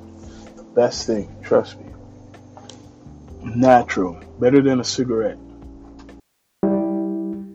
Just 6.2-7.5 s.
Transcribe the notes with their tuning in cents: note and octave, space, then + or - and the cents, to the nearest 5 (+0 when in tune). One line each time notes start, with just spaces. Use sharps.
G3 +0 E4 -15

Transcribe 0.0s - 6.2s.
best thing, trust me. Natural, better than a cigarette.